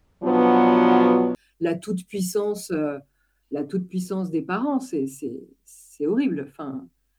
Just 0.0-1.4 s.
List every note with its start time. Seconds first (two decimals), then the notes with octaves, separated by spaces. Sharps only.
0.23 B2 F3 F#3 B3 D4